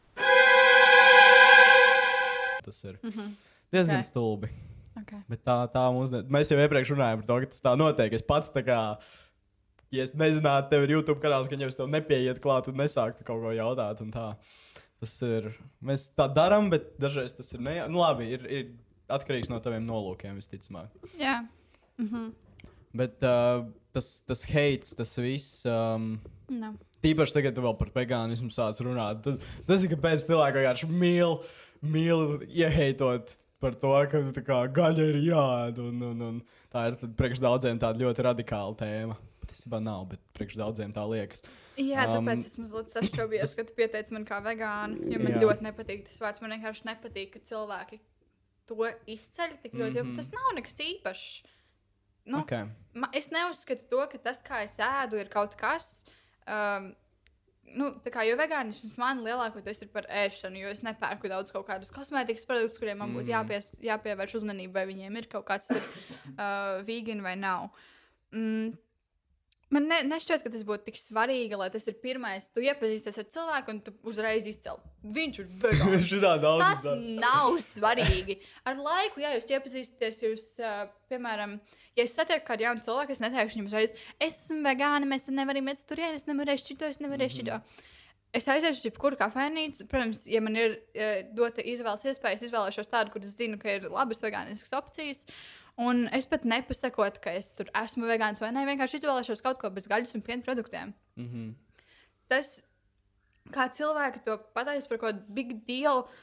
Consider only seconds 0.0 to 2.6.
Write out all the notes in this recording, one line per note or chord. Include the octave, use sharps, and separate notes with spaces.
B4 C5 G5 G#5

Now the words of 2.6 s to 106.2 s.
Tas ir mm -hmm. diezgan okay. stulbi. Okay. Bet tā, tā mums, ne... mēs jau iepriekš runājām par to, ka tas tā notiek. Es pats tā kā, ja es nezinātu, tev ir YouTube kanāls, ka jau es tev nepieiet klāt un nesāktu kaut ko jautāt. Tas ir, mēs tā darām, bet dažreiz tas ir, ne... nu labi, ir, ir atkarīgs no taviem nolūkiem, visticamāk. Jā. Mm -hmm. Bet uh, tas, tas heids, tas viss. Um, no. Tīpaši tagad, kad vēl par vegānismu sāc runāt. Tad, es nezinu, kāpēc cilvēki vienkārši mīl, mīl ieheitot par to, ka kā, gaļa ir jāēd. Un, un, un tā ir priekš daudziem tāda ļoti radikāla tēma. Patiesībā nav, bet priekš daudziem tā liekas. Jā, um, tāpēc es mazliet sašķobījos, tas... ka tu pieteici man kā vegānu. Jo man jā. ļoti nepatīk tas vārds. Man vienkārši nepatīk, ka cilvēki to izceļ tik ļoti. Mm -hmm. Tas nav nekas īpašs. Nu, okay. man, es neuzskatu to, ka tas, kā es ēdu, ir kaut kas. Um, nu, kā, jo vegānisms man lielākoties ir par ēšanu, jo es nepērku daudz kaut kādus kosmētikas produktus, kuriem man būtu mm. jāpies, jāpievērš uzmanība, vai viņiem ir kaut kāds tur uh, vegan vai nav. Mm. Man ne, nešķiet, ka tas būtu tik svarīgi, lai tas ir pirmais. Tu iepazīsties ar cilvēku, un tu uzreiz izcēl. Viņš ir vegāns. Tas nav svarīgi. Ar laiku, ja jūs iepazīstaties, jūs, uh, piemēram, ja es satieku kādu jaunu cilvēku, es neteikšu viņam uzreiz, es esmu vegāna, mēs te nevaram iet turieni, es nevarēšu šito, es nevarēšu šito. Es aiziešu uz jebkuru kafejnīcu. Protams, ja man ir uh, dota izvēles iespēja, es izvēlēšos tādu, kur es zinu, ka ir labas vegāniskas opcijas. Un es pat nepasakot, ka es tur esmu vegāns vai nē, vienkārši izvēlēšos kaut ko bez gaļas un piena produktiem. Mm -hmm. Tas, kā cilvēki to pateiks par kaut kādu big deal,